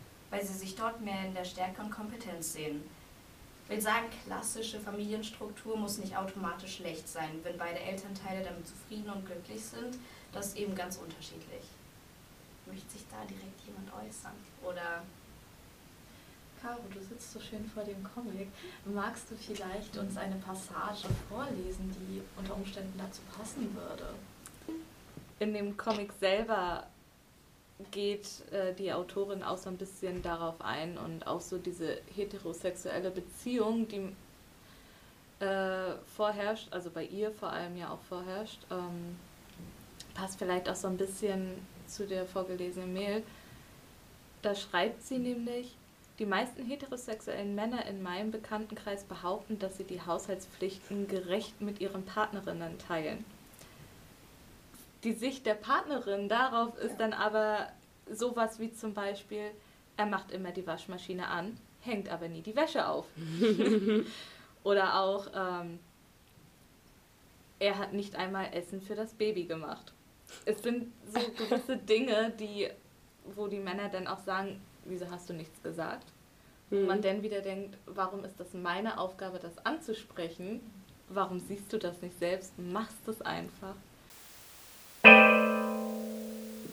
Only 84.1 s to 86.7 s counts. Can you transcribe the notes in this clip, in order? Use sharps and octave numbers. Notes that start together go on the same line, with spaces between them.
A3 B4 C5 D5 D#5 G5